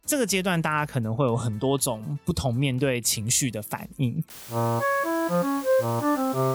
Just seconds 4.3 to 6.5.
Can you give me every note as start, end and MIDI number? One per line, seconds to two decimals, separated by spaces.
4.50 4.80 46
4.80 5.01 73
5.04 5.25 64
5.29 5.43 53
5.43 5.58 61
5.64 5.78 72
5.81 5.99 46
6.01 6.14 62
6.16 6.30 60
6.33 6.52 48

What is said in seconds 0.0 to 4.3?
这个阶段，大家可能会有很多种不同面对情绪的反应。